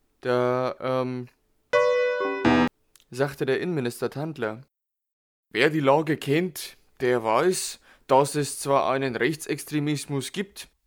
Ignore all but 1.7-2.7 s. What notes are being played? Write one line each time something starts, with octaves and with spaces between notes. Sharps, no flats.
B4 D5 C#6
C#4 G4
E2 E3 B3 D#4 E4 F#5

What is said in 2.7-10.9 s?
sagte der Innenminister Tandler, wer die Lage kennt, der weiß, dass es zwar einen Rechtsextremismus gibt,